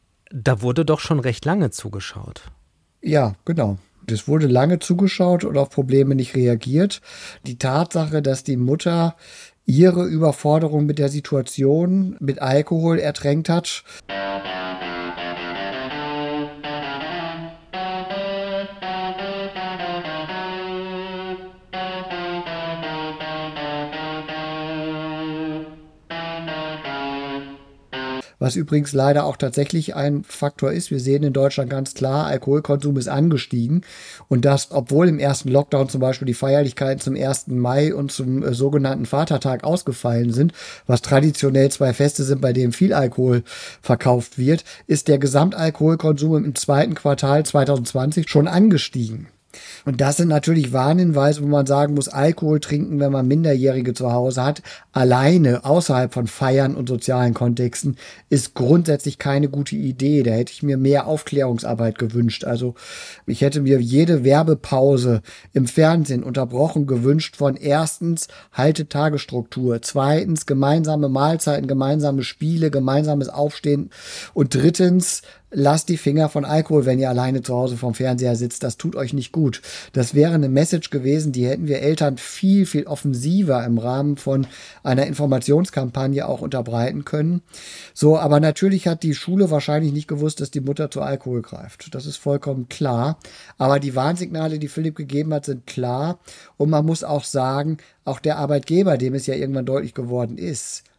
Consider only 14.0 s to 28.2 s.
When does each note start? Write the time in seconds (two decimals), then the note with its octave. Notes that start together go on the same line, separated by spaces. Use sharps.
14.10 G2
14.45 F#2
14.82 F2
15.18 F2
15.37 F2
15.55 G2
15.72 C3
15.91 D3
16.64 D3
16.83 C#3
17.01 D#3
17.11 F3
17.19 E3
17.74 F#3
18.10 G3
18.83 F#3
19.19 G3
19.56 F#3
19.80 F3
20.05 D#3
20.29 F#3
21.74 F#3
22.11 F3
22.47 E3
22.83 D#3
23.20 D#3
23.56 D3
23.93 D#3
24.29 D#3
26.11 E3
26.48 D#3
26.85 C#3
27.93 C3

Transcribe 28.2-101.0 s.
was übrigens leider auch tatsächlich ein Faktor ist. Wir sehen in Deutschland ganz klar, Alkoholkonsum ist angestiegen und das, obwohl im ersten Lockdown zum Beispiel die Feierlichkeiten zum 1. Mai und zum äh, sogenannten Vatertag ausgefallen sind, was traditionell zwei Feste sind, bei denen viel Alkohol verkauft wird, ist der Gesamtalkoholkonsum im zweiten Quartal 2020 schon angestiegen. Und das sind natürlich Warnhinweise, wo man sagen muss, Alkohol trinken, wenn man Minderjährige zu Hause hat, alleine außerhalb von Feiern und sozialen Kontexten, ist grundsätzlich keine gute Idee. Da hätte ich mir mehr Aufklärungsarbeit gewünscht. Also ich hätte mir jede Werbepause im Fernsehen unterbrochen gewünscht von erstens Haltetagesstruktur, zweitens gemeinsame Mahlzeiten, gemeinsame Spiele, gemeinsames Aufstehen und drittens lasst die Finger von Alkohol, wenn ihr alleine zu Hause vom Fernseher sitzt. Das tut euch nicht gut. Das wäre eine Message gewesen, die hätten wir Eltern viel, viel offensiver im Rahmen von einer Informationskampagne auch unterbreiten können. So, aber natürlich hat die Schule wahrscheinlich nicht gewusst, dass die Mutter zu Alkohol greift. Das ist vollkommen klar. Aber die Warnsignale, die Philipp gegeben hat, sind klar. Und man muss auch sagen, auch der Arbeitgeber, dem es ja irgendwann deutlich geworden ist,